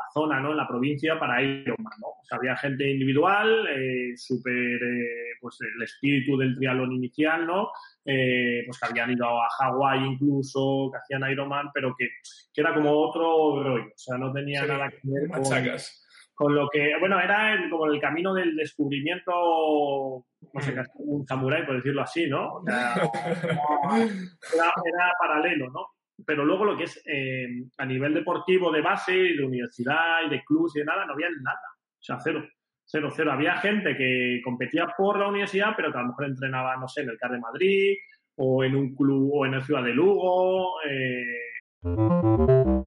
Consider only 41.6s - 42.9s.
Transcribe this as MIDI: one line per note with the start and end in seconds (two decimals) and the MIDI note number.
41.85 41.94 41
41.96 42.04 45
42.09 42.18 53
42.22 42.34 45
42.36 42.44 39
42.48 42.63 48
42.64 42.77 36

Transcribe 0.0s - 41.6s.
la zona, ¿no? En la provincia para Ironman, ¿no? O sea, había gente individual, eh, súper, eh, pues el espíritu del triatlón inicial, ¿no? Eh, pues que habían ido a Hawái incluso, que hacían Ironman, pero que, que era como otro rollo. O sea, no tenía Sí, nada que ver con, lo que, bueno, era el- como el camino del descubrimiento, no sé, como un samurái, por decirlo así, ¿no? O sea, era, era paralelo, ¿no? Pero luego lo que es eh, a nivel deportivo de base de universidad y de clubs y de nada, no había nada. O sea, cero. Cero, cero. Había gente que competía por la universidad, pero que a lo mejor entrenaba, no sé, en el CAR de Madrid o en un club o en el Ciudad de Lugo. eh,